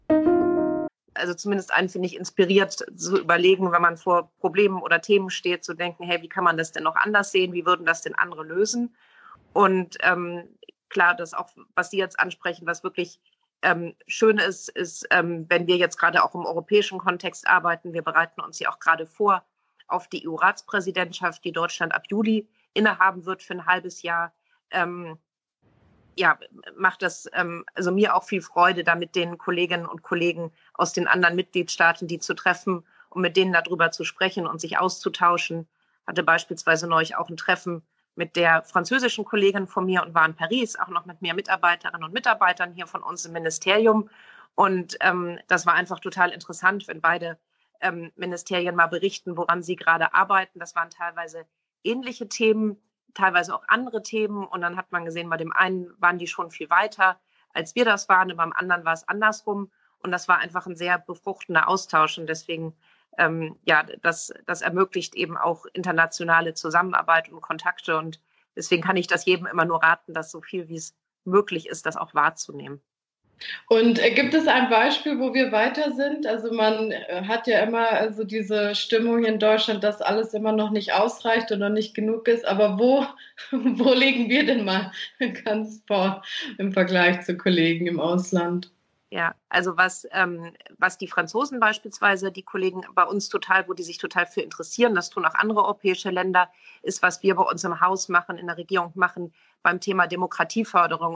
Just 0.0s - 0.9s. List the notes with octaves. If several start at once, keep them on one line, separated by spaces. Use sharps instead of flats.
D#4
F4
F4
D#4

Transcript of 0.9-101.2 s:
also zumindest einen, finde ich, inspiriert zu überlegen, wenn man vor Problemen oder Themen steht, zu denken, hey, wie kann man das denn noch anders sehen? Wie würden das denn andere lösen? Und ähm, klar, das auch, was Sie jetzt ansprechen, was wirklich ähm, schön ist, ist, ähm, wenn wir jetzt gerade auch im europäischen Kontext arbeiten, wir bereiten uns ja auch gerade vor auf die EU-Ratspräsidentschaft, die Deutschland ab Juli innehaben wird für ein halbes Jahr. Ähm, ja, macht das ähm, also mir auch viel Freude, da mit den Kolleginnen und Kollegen aus den anderen Mitgliedstaaten die zu treffen und mit denen darüber zu sprechen und sich auszutauschen. Hatte beispielsweise neulich auch ein Treffen mit der französischen Kollegin von mir und war in Paris, auch noch mit mehr Mitarbeiterinnen und Mitarbeitern hier von uns im Ministerium. Und ähm, das war einfach total interessant, wenn beide ähm, Ministerien mal berichten, woran sie gerade arbeiten. Das waren teilweise ähnliche Themen, teilweise auch andere Themen. Und dann hat man gesehen, bei dem einen waren die schon viel weiter, als wir das waren, und beim anderen war es andersrum. Und das war einfach ein sehr befruchtender Austausch. Und deswegen, ähm, ja, das, das ermöglicht eben auch internationale Zusammenarbeit und Kontakte. Und deswegen kann ich das jedem immer nur raten, dass so viel wie es möglich ist, das auch wahrzunehmen. Und äh, gibt es ein Beispiel, wo wir weiter sind? Also man äh, hat ja immer also diese Stimmung in Deutschland, dass alles immer noch nicht ausreicht oder nicht genug ist. Aber wo, wo legen wir denn mal ganz vor im Vergleich zu Kollegen im Ausland? Ja, also was, ähm, was die Franzosen beispielsweise, die Kollegen bei uns total, wo die sich total für interessieren, das tun auch andere europäische Länder, ist, was wir bei uns im Haus machen, in der Regierung machen, beim Thema Demokratieförderung